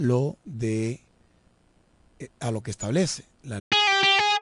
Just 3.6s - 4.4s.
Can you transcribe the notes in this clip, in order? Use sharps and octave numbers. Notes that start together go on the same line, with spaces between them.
G#4
G4
G4
G#4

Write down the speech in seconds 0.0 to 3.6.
lo de eh, a lo que establece la